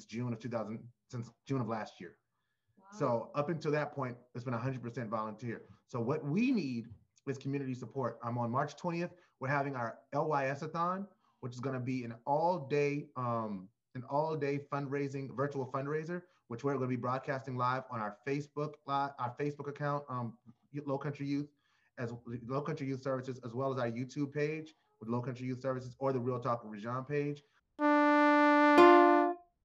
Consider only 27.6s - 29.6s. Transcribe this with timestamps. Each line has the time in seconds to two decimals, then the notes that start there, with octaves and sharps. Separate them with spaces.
27.81 D4
28.78 F4